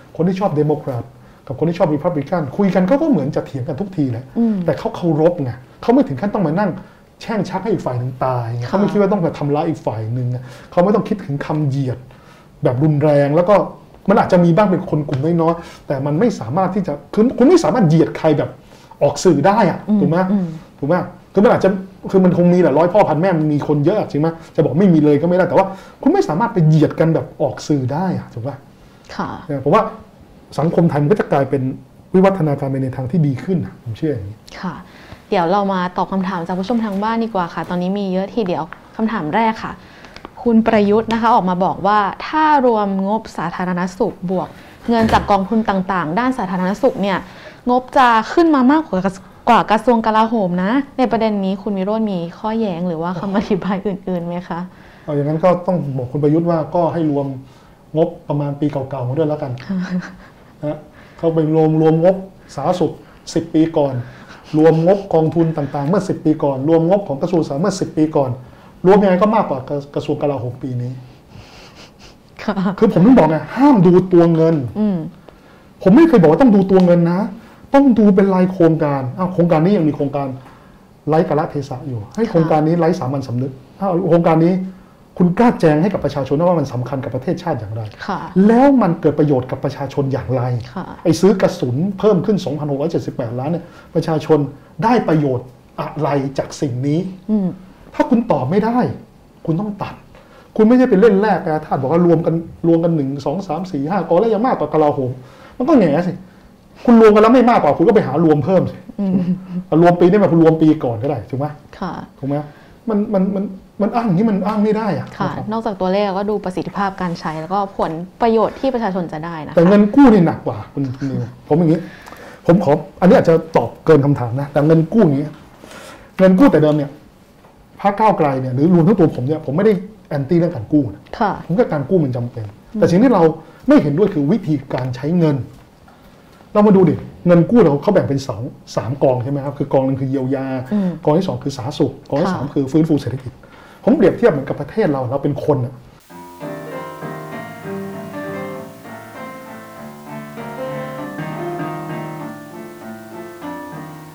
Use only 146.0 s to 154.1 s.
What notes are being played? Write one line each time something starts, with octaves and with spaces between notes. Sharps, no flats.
F2
C3 D#3 A#3 D4 D5
A#4
F2 C4 C5
C3 D#3 A#3
A1 A#3 A#4
G2 D#3 G3
A1
D4 D5
G2 D#3 G3
C4 C5
A1
A2 A3 A#3 A#4
A1 C4 C5
A2 A3
D2
D3 A3
D2 A#3 A#4
C4
D3 A3
C4
C2 D4
D#3 D#4
A#2 A3
F3 F4
F4
C2 D#3 D#4
A#2 D#3 A3 D#4
A2 D4
F3 A3
A2
F3 A3
F2 D4
D#3 A#3